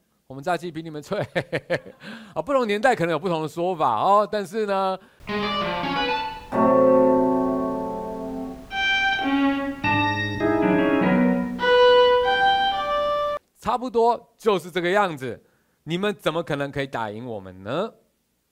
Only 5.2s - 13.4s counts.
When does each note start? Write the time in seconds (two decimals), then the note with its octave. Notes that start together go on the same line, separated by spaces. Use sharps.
5.29 G#3
5.43 D5
5.61 F3
5.83 C#4
5.96 B4
6.09 A5
6.52 C3 F#3 A3
8.73 G5
9.22 C#4
9.84 G#2 D4 A5 A#6
10.40 D#4 E4 G#4
10.62 F#3 D4
10.79 C#4
11.01 F#3 B3 A#4
11.60 B4
12.24 G5
12.74 D5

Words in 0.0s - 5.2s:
我们炸鸡比你们脆，啊， 不同年代可能有不同的说法哦，但是呢，